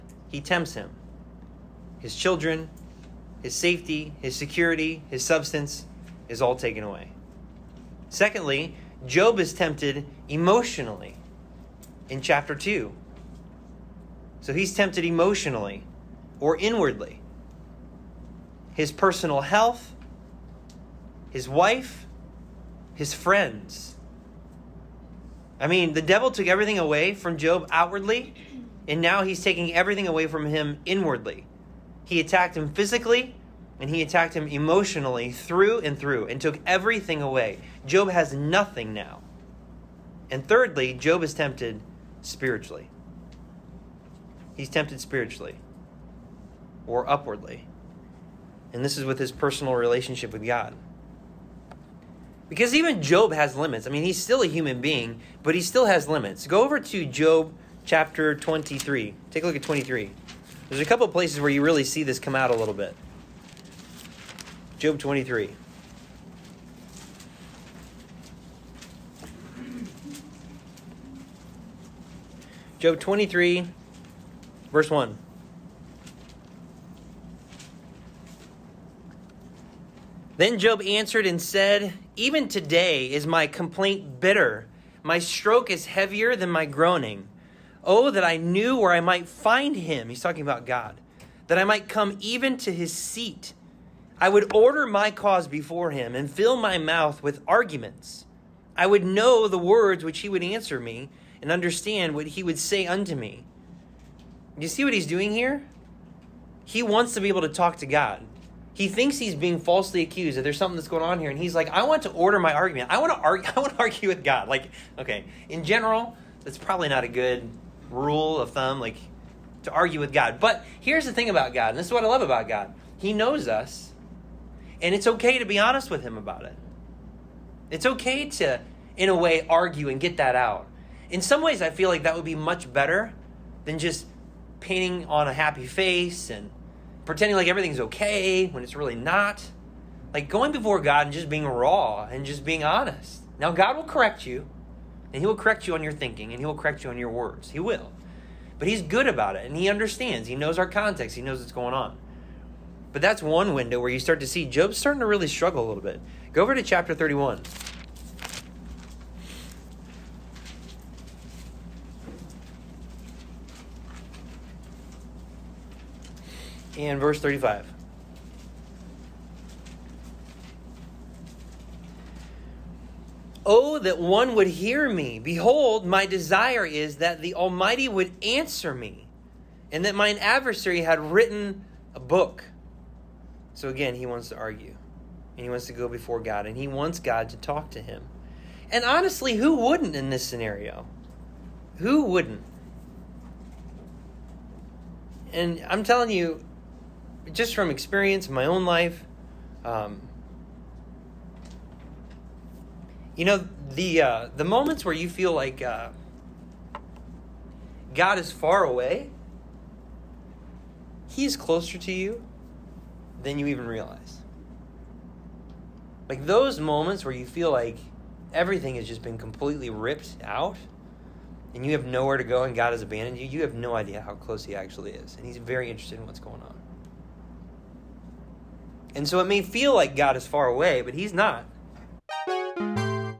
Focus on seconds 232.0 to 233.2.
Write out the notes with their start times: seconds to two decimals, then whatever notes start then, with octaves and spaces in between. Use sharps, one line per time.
232.09 D#5 G5 A#5
232.27 F#4 G#4 C#5 F#5 G#5
232.56 G#3 F4
232.76 A2 G4 C6 G6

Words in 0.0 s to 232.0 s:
He tempts him. His children, his safety, his security, his substance is all taken away. Secondly, Job is tempted emotionally in chapter 2. So he's tempted emotionally or inwardly. His personal health, his wife, his friends. I mean, the devil took everything away from Job outwardly, and now he's taking everything away from him inwardly. He attacked him physically, and he attacked him emotionally through and through, and took everything away. Job has nothing now. And thirdly, Job is tempted spiritually. He's tempted spiritually or upwardly. And this is with his personal relationship with God. Because even Job has limits. I mean, he's still a human being, but he still has limits. Go over to Job chapter 23. Take a look at 23. There's a couple places where you really see this come out a little bit. Job 23. Job 23, verse 1. Then Job answered and said, Even today is my complaint bitter. My stroke is heavier than my groaning. Oh, that I knew where I might find him. He's talking about God. That I might come even to his seat. I would order my cause before him and fill my mouth with arguments. I would know the words which he would answer me and understand what he would say unto me. You see what he's doing here? He wants to be able to talk to God. He thinks he's being falsely accused that there's something that's going on here, and he's like, I want to order my argument. I want to argue. I want to argue with God. Like, okay, in general, that's probably not a good rule of thumb, like to argue with God. But here's the thing about God, and this is what I love about God. He knows us, and it's okay to be honest with Him about it. It's okay to, in a way, argue and get that out. In some ways, I feel like that would be much better than just painting on a happy face and pretending like everything's okay when it's really not. Like going before God and just being raw and just being honest. Now, God will correct you. And he will correct you on your thinking and he will correct you on your words. He will. But he's good about it and he understands. He knows our context, he knows what's going on. But that's one window where you start to see Job's starting to really struggle a little bit. Go over to chapter 31. And verse 35. Oh, that one would hear me. Behold, my desire is that the Almighty would answer me, and that mine adversary had written a book. So again, he wants to argue, and he wants to go before God, and he wants God to talk to him. And honestly, who wouldn't in this scenario? Who wouldn't? And I'm telling you, just from experience in my own life, um, you know the uh, the moments where you feel like uh, God is far away, He's closer to you than you even realize. Like those moments where you feel like everything has just been completely ripped out and you have nowhere to go and God has abandoned you, you have no idea how close He actually is. And He's very interested in what's going on. And so it may feel like God is far away, but He's not.